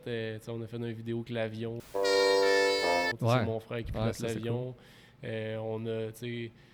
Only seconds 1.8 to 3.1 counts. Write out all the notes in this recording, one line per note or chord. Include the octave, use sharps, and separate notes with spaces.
G2
A#4
A4
F2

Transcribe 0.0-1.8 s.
euh, on a fait une vidéo avec l'avion.